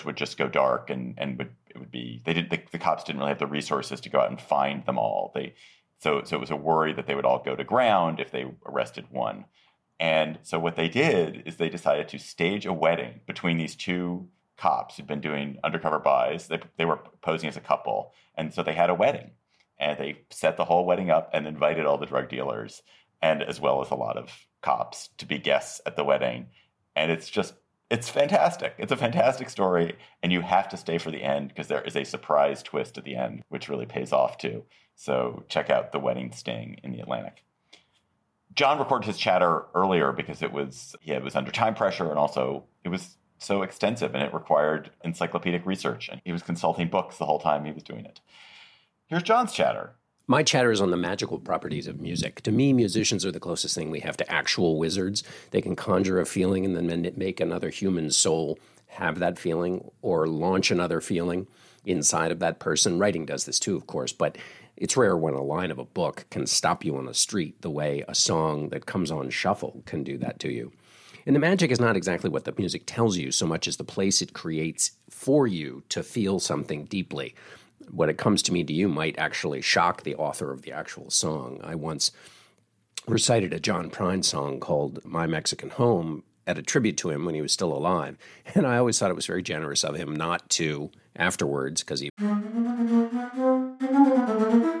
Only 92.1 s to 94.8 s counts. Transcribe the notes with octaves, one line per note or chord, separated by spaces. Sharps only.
G#3
A3
A#3
B3
A#3
A#3
B3
C4
C4
C#4
C4
B3
A3
A3
A#3
E4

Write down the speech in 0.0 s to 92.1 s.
would just go dark and, and would, it would be, they did, the, the cops didn't really have the resources to go out and find them all. They, so, so it was a worry that they would all go to ground if they arrested one. And so what they did is they decided to stage a wedding between these two cops who'd been doing undercover buys. They, they were posing as a couple. And so they had a wedding and they set the whole wedding up and invited all the drug dealers and as well as a lot of cops to be guests at the wedding. And it's just, it's fantastic. It's a fantastic story. And you have to stay for the end because there is a surprise twist at the end, which really pays off too. So check out The Wedding Sting in the Atlantic. John recorded his chatter earlier because it was yeah, it was under time pressure and also it was so extensive and it required encyclopedic research and he was consulting books the whole time he was doing it. Here's John's chatter. My chatter is on the magical properties of music. To me, musicians are the closest thing we have to actual wizards. They can conjure a feeling and then make another human soul have that feeling or launch another feeling inside of that person. Writing does this too, of course, but it's rare when a line of a book can stop you on the street the way a song that comes on shuffle can do that to you. And the magic is not exactly what the music tells you so much as the place it creates for you to feel something deeply. What it comes to me to you might actually shock the author of the actual song. I once recited a John Prine song called My Mexican Home at a tribute to him when he was still alive. And I always thought it was very generous of him not to, afterwards, because he